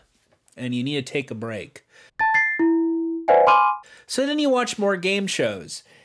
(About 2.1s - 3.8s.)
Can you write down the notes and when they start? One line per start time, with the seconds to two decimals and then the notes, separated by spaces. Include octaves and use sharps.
2.19 A5 A6
2.34 A6 C7
2.59 E4
3.28 B4 C5 D5 E5 F#5 G#5
3.47 G#5 B5 C6 D6 F6 D#7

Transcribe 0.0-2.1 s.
and you need to take a break.